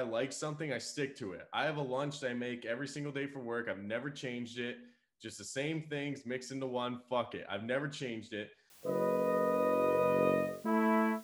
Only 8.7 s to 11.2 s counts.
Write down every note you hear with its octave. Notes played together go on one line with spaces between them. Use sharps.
F#1 B4 D#5
A3 E4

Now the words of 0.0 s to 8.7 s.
like something i stick to it. I have a lunch that i make every single day for work. I've never changed it. Just the same things mixed into one. Fuck it. I've never changed it.